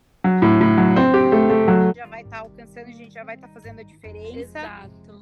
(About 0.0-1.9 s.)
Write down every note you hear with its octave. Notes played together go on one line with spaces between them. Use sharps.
F#3
A2
A2
F#3
C4
G4
A3
A3
F#3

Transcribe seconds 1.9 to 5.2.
já vai estar alcançando, a gente já vai estar fazendo a diferença. Exato.